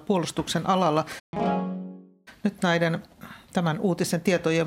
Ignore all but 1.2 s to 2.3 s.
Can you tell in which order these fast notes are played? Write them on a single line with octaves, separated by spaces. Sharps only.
E3 G#3 A#3 F#3 C#4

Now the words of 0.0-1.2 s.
puolustuksen alalla.